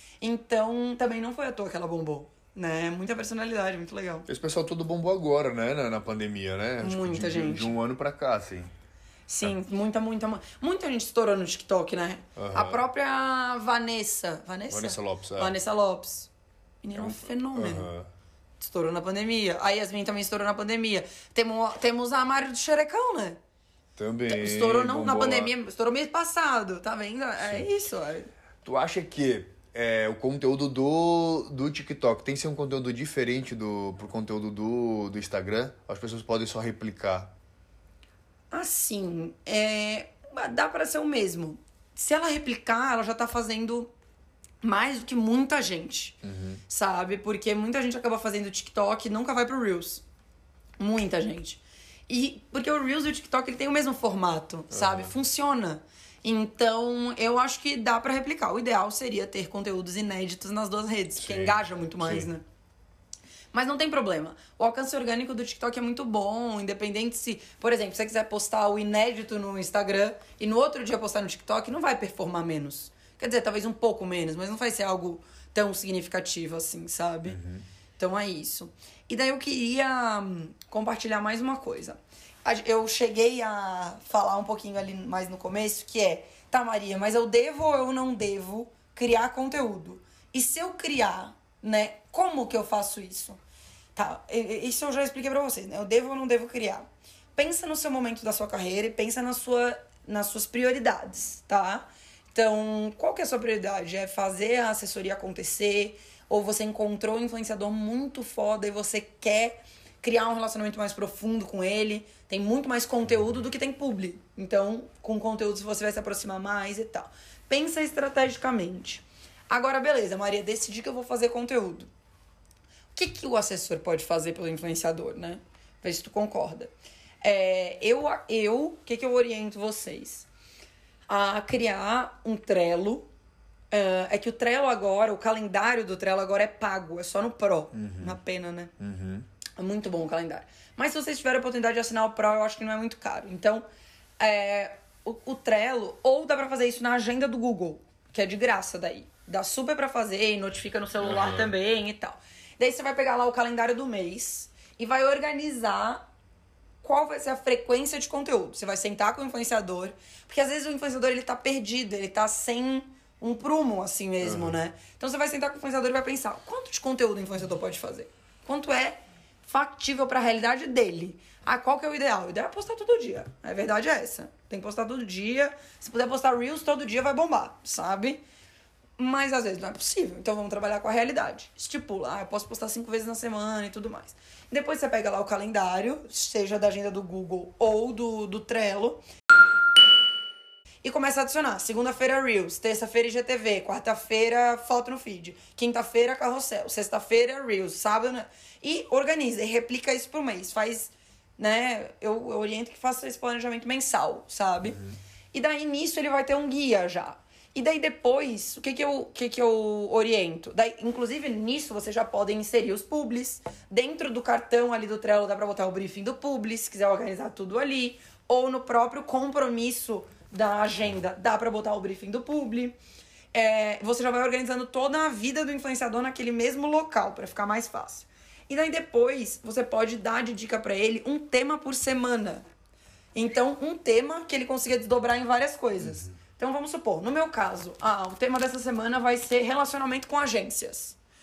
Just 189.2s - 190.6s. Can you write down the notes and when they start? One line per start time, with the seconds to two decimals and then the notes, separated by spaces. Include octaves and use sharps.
189.30 F6
189.76 F#7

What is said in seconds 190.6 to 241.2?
e começa a adicionar. Segunda-feira, Reels. Terça-feira, IGTV. Quarta-feira, foto no feed. Quinta-feira, carrossel. Sexta-feira, Reels. Sábado, né? E organiza e replica isso por mês. Faz, né? Eu, eu oriento que faça esse planejamento mensal, sabe? E daí nisso ele vai ter um guia já. E daí depois, o que que eu, que que eu oriento? Daí, inclusive nisso você já pode inserir os publis. Dentro do cartão ali do Trello dá pra botar o briefing do publi, se quiser organizar tudo ali. Ou no próprio compromisso da agenda, dá pra botar o briefing do publi. É, você já vai organizando toda a vida do influenciador naquele mesmo local, pra ficar mais fácil. E daí depois você pode dar de dica pra ele um tema por semana. Então, um tema que ele consiga desdobrar em várias coisas. Então, vamos supor, no meu caso, ah, o tema dessa semana vai ser relacionamento com agências.